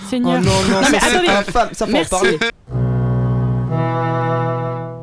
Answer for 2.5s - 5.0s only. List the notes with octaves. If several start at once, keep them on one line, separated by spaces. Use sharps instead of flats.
B1 C#3
B2 E3